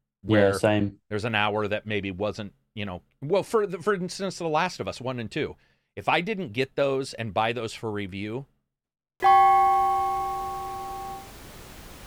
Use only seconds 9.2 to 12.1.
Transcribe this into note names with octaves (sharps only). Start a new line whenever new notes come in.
F#4 G5 C#6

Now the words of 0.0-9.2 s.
where yeah, same. there's an hour that maybe wasn't you know well for for instance the last of us one and two if I didn't get those and buy those for review